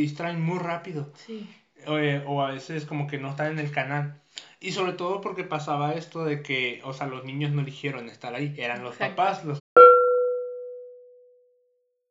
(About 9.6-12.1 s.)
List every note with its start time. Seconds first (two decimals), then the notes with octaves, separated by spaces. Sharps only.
9.77 B4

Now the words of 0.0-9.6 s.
distraen muy rápido. Sí o, a veces como que no están en el canal. Y sobre todo porque pasaba esto de que, o sea, los niños no eligieron estar ahí, eran los papás los